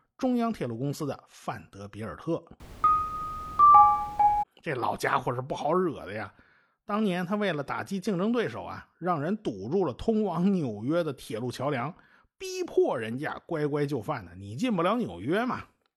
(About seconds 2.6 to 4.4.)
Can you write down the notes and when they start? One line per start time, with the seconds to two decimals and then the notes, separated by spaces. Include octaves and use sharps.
2.84 D#6
3.59 D6
3.74 G#5
4.19 G#5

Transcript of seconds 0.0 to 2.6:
中央铁路公司的范德比尔特，